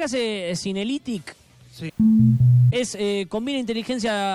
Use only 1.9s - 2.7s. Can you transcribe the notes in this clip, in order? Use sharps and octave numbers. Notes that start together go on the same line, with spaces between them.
A3
B2
B2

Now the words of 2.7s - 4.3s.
es eh, combina inteligencia